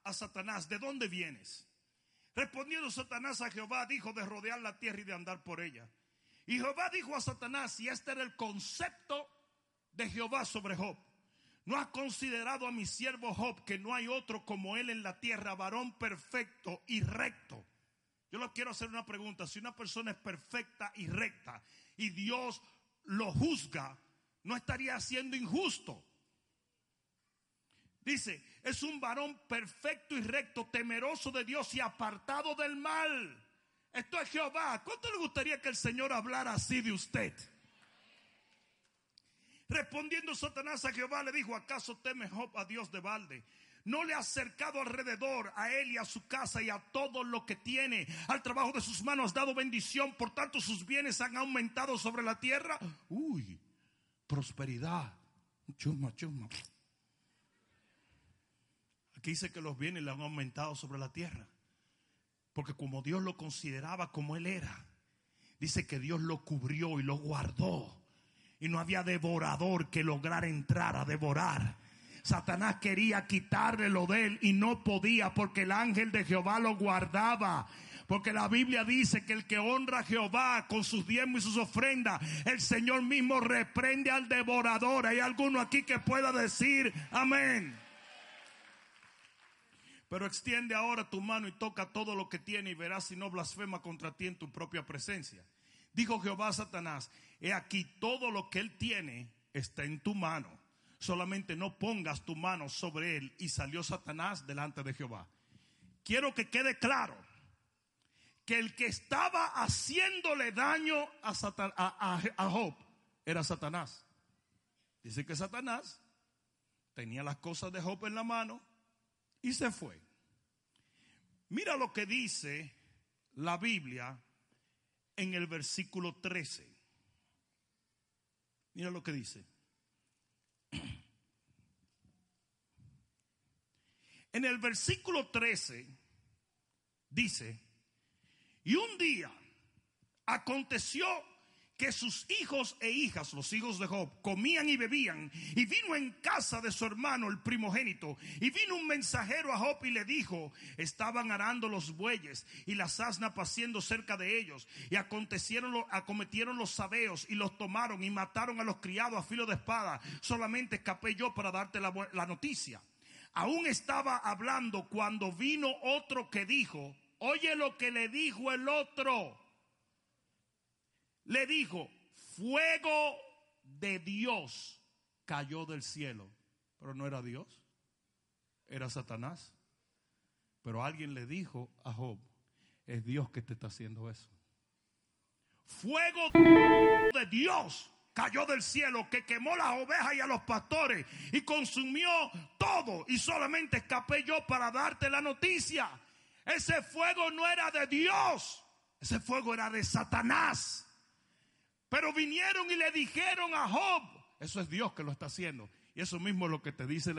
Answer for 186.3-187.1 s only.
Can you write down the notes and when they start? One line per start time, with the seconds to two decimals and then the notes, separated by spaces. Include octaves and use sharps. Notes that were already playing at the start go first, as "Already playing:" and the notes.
186.35 E4
186.45 E4
186.56 A4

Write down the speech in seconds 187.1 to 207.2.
de Dios cayó del cielo que quemó las ovejas y a los pastores y consumió todo y solamente escapé yo para darte la noticia. Ese fuego no era de Dios, ese fuego era de Satanás. Pero vinieron y le dijeron a Job, eso es Dios que lo está haciendo. Y eso mismo es lo que te dice el